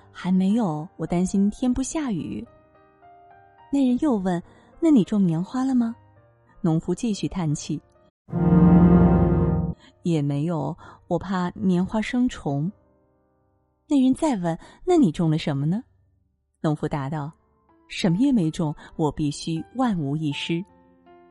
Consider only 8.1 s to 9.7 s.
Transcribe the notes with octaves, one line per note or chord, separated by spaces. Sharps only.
F1 C2 F#2 A#2 D#3 F3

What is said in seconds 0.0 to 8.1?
：“还没有，我担心天不下雨。”那人又问：“那你种棉花了吗？”农夫继续叹气